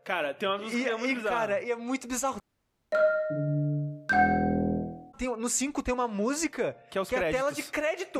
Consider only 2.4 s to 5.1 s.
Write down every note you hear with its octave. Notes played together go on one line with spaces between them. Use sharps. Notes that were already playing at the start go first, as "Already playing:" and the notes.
D#5 F6
D3
E1 F#5 G6